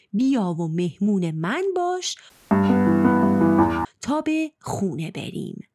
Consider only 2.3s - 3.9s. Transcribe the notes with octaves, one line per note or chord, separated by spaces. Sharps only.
G2
B3
E3
B3
G2
E3
E2